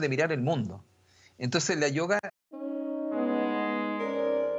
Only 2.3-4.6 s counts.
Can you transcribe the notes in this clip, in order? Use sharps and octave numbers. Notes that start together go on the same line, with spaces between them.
C#4 D#4
A2 G#3 B3
F2 C#4 A#4 C5 D5